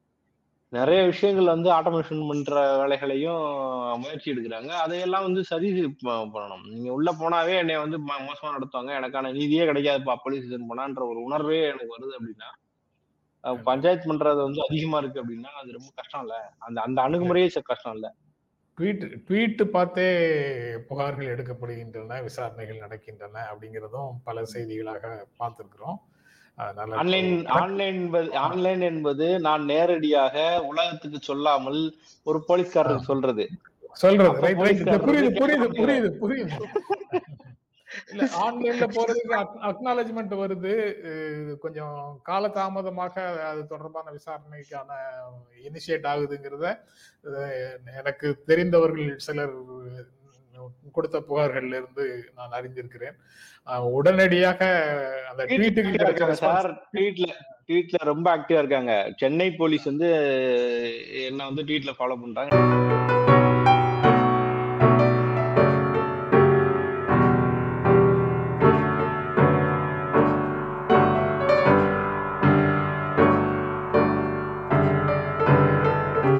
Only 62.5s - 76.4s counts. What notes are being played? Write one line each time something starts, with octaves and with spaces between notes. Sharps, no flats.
B1 B2 F#3 D5
B4
A4
B4
B1 B2 F#3 C#5
G5
B1 B2 F#3 A3 F#5
B1 B2 F#3 A3 E5
D5
E5
F#2 C#3 F#3 A3 D5
A4
F#2 C#3 F#3 A3 G4
F#1 E2 B2 G3 F#4
F#1 E2 B2 G3 G4
F#2 D3 F#3 A3 A4
A4
F#2 D3 F#3 A3 B4
G1 G2 F#3 A3
G1 G2 F#3 A3 F#5
E5
C#5
D5
C#5
G1 F#2 D3 G3 B4
G1 F#2 D3 G3
G1 G2 F#3 A3 C#5
G1 G2 F#3 A3 D5
F#1 F#2 D3 G3 E5
D5
A4
F#1 F#2 D3 G3 B4
B4
A4
A4
C#3 G4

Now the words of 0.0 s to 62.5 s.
நிறைய விஷயங்கள் வந்து ஆட்டோமேஷன் பண்ற வேலைகளையும் முயற்சி எடுக்கிறாங்க. அதையெல்லாம் வந்து சரி பண்ணணும். நீங்க உள்ள போனாவே என்னை வந்து மோசமா நடத்துவாங்க. எனக்கான நீதியே கிடைக்காதுப்பா போலீஸ் ஸ்டேஷன் போனான்ற ஒரு உணர்வே எனக்கு வருது அப்படின்னா பஞ்சாயத்து பண்றது வந்து அதிகமா இருக்கு அப்படின்னா அது ரொம்ப கஷ்டம் இல்ல அந்த அந்த அணுகுமுறையே ச- கஷ்டம் இல்ல ட்வீட் ட்வீட் பார்த்தே புகார்கள் எடுக்கப்படுகின்றன விசாரணைகள் நடக்கின்றன அப்படிங்கிறதும் பல செய்திகளாக பார்த்திருக்கிறோம். ஆன்லைன் ஆன்லைன் என்பது ஆன்லைன் என்பது நான் நேரடியாக உலகத்துக்கு சொல்லாமல் ஒரு போலீஸ்காரருக்கு சொல்றது. சொல்றது. புரியுது புரியுது புரியுது புரியுது. இல்ல ஆன்லைன்ல போறதுக்கு அக்னாலஜ்மெண்ட் வருது. கொஞ்சம் காலதாமதமாக அது தொடர்பான விசாரணைக்கான இனிஷியேட் ஆகுதுங்கிறத எனக்கு தெரிந்தவர்கள் சிலர் கொடுத்த புகார்கள்ல இருந்து நான் அறிந்திருக்கிறேன். அஹ் உடனடியாக அந்த ட்வீட்டுக்கு சார். ட்வீட்ல ட்வீட்ல ரொம்ப ஆக்டிவா இருக்காங்க. சென்னை போலீஸ் வந்து என்ன வந்து ட்வீட்ல ஃபாலோ பண்றாங்க.